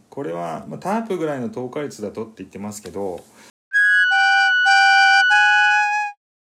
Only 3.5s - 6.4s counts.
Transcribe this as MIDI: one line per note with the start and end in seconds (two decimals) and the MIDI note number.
3.74 5.88 90
3.74 4.03 92
4.11 4.48 79
4.66 5.21 79
5.30 6.07 80